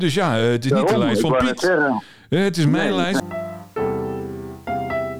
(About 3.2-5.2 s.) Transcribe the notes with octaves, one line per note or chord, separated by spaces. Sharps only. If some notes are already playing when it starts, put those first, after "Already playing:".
Already playing: G2 F3
E5
E2 C3 G3 A4
E2 C3 G3 F5
E5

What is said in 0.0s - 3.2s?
Dus ja, het is niet de lijst van Piet. Eh, Het is mijn Nee, lijst.